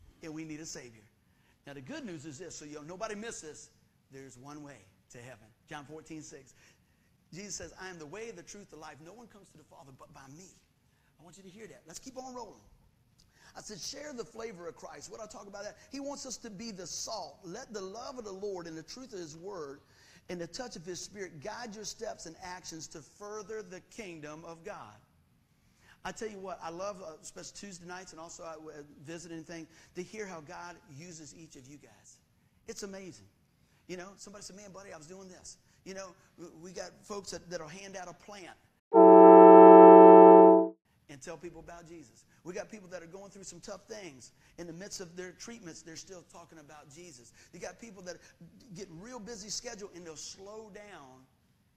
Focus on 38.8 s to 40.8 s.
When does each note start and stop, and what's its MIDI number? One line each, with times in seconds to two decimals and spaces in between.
38.95 40.65 54
38.95 40.65 64
38.95 40.65 67
38.95 40.65 69